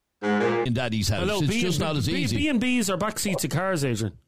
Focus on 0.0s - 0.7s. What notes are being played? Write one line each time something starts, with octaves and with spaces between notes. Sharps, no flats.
G#2
A#2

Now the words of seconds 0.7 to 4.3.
and daddy's house. Hello, it's B- just not as easy. B and B's are back seats of cars, Adrian.